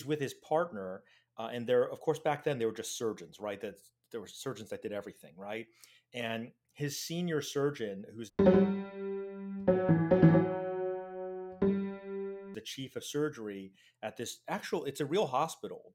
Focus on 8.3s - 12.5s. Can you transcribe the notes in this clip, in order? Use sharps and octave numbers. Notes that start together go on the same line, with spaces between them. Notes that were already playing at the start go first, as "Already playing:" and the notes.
G3
F#3
G3
F#3
E3
F#3
E3
F#3
G3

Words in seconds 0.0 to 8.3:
with his partner, uh, and they're of course back then they were just surgeons, right? That there were surgeons that did everything, right? And his senior surgeon, who's